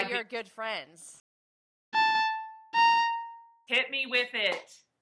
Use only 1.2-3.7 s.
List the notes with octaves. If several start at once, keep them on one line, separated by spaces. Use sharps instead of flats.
A5
A#5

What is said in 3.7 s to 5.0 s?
Hit me with it.